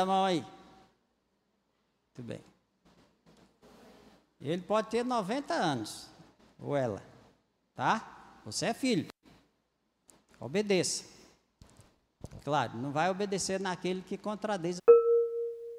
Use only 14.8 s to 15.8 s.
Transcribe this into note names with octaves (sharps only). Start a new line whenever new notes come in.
A#4